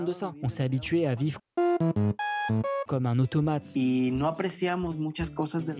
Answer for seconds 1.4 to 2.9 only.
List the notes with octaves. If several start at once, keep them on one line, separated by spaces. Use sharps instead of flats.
F4
E3
G#2
G#5
A2
C#5